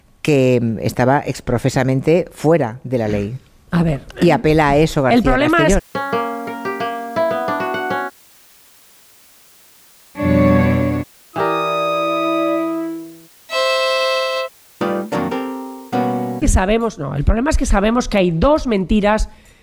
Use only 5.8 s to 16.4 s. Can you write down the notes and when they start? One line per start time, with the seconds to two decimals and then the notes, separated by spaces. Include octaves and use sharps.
5.95 C#4
6.12 A#3
6.47 A#4
6.65 G4
6.80 A#3
7.16 E4
7.31 B3
7.48 D4
7.60 F#4
7.74 F#5
7.90 C#4
10.17 F2 B2 G3 D4 C#5
11.36 E3 E4 G4 A#4 D5 D#6
13.50 C5 E5
14.81 G3 A3 D#4 F4 B4 D5
15.12 F2 G#2 D#3 F#3 A#3 D4
15.31 C4 G4 A4 A#4
15.92 B2 G3 A#3 B3 C#4 F#4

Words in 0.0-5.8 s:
que mm, estaba exprofesamente fuera de la ley. a ver, Y apela a eso, García el problema es Castellón.